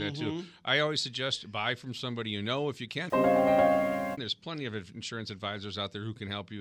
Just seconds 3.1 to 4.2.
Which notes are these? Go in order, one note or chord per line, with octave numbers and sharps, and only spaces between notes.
C#3 G3 C4 C5 D#5
C#5 F5
D#5 G5
D#5 G5
C#5 F5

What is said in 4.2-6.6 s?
There's plenty of insurance advisors out there who can help you.